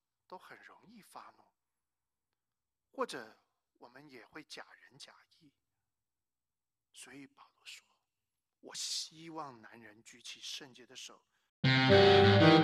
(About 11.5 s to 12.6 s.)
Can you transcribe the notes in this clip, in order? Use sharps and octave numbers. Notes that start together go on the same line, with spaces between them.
C3
G2 G3 F#4
G#2
D#3 E3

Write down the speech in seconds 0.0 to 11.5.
都很容易发怒，或者我们也会假仁假义。所以保罗说：“我希望男人举起圣洁的手，